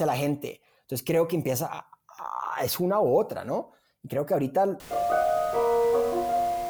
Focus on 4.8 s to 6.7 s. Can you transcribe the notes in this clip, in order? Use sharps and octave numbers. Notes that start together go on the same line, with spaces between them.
D5 F5
D#5 F#5
A#3 B4 E5
B3 C#5 E6
F4
F5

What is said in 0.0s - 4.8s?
a la gente. Entonces creo que empieza a, es una u otra, ¿no? Y creo que ahorita